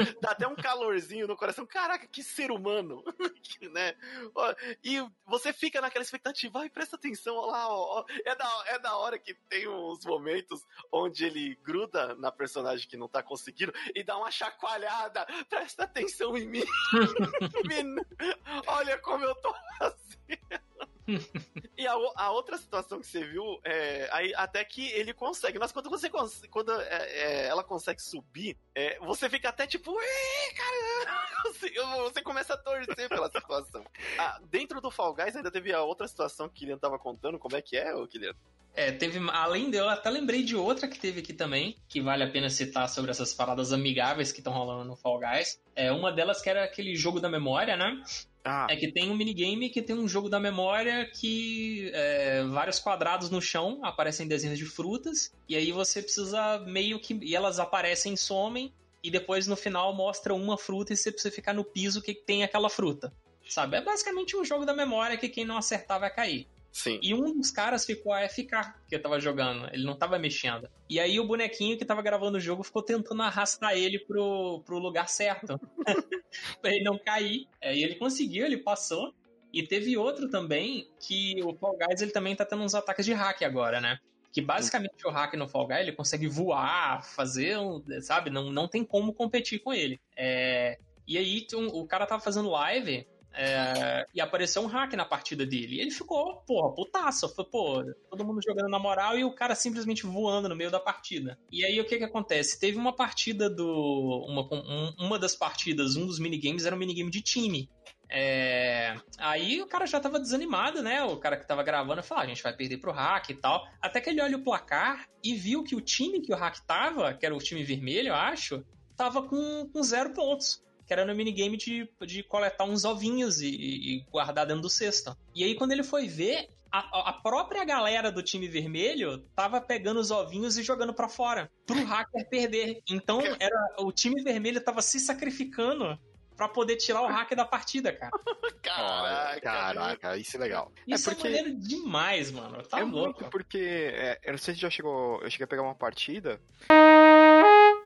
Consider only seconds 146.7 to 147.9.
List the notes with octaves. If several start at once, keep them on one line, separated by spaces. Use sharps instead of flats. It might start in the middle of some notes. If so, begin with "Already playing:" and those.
Already playing: D#4
G#4